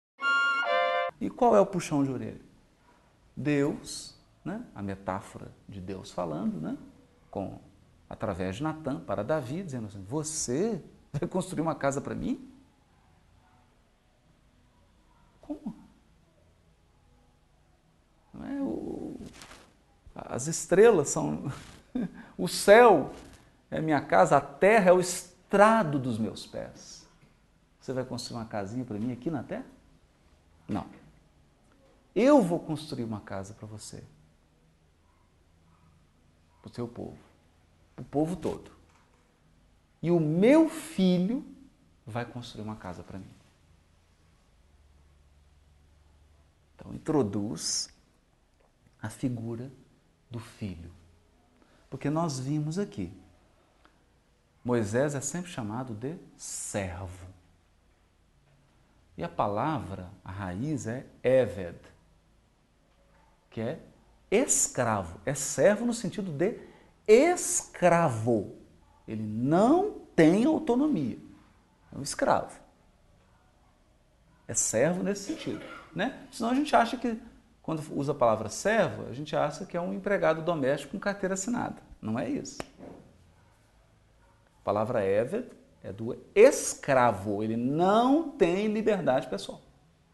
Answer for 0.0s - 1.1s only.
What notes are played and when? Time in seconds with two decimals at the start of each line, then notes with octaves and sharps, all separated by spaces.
0.20 C#6 F6
0.64 C5 D5 F5